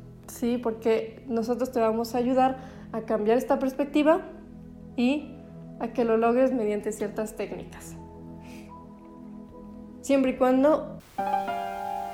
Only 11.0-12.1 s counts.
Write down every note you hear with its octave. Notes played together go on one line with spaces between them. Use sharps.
G3 G5
G#5
G5
G3 F5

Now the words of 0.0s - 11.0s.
¿sí? Porque nosotros te vamos a ayudar a cambiar esta perspectiva y a que lo logres mediante ciertas técnicas. Siempre y cuando